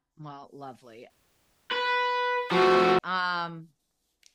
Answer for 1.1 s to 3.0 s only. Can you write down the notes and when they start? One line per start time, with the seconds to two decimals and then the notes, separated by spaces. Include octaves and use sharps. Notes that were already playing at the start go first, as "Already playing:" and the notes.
1.72 B4
2.52 F3 A3 F#4